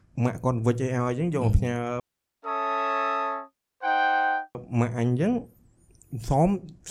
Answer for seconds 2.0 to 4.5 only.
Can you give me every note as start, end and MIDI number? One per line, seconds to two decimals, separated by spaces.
2.45 3.42 61
2.45 3.42 69
2.45 3.42 73
2.45 3.42 76
2.45 3.42 81
2.45 3.42 87
3.82 4.40 63
3.82 4.40 72
3.82 4.40 78
3.82 4.40 79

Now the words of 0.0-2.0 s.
ម៉ាក់គាត់វិចអីឲ្យចឹងយកមកផ្ញើ